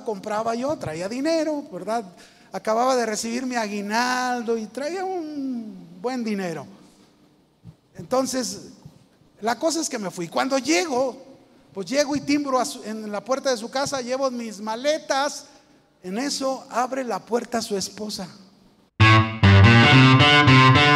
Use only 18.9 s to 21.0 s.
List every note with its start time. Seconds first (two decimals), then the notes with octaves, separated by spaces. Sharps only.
19.01 A2
19.43 G2
19.64 A#2
19.83 D3
19.92 C3
20.20 D3
20.47 C3
20.75 D3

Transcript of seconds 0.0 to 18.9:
compraba yo, traía dinero, ¿verdad? Acababa de recibir mi aguinaldo y traía un buen dinero. Entonces, la cosa es que me fui. Cuando llego, pues llego y timbro en la puerta de su casa, llevo mis maletas. En eso abre la puerta su esposa.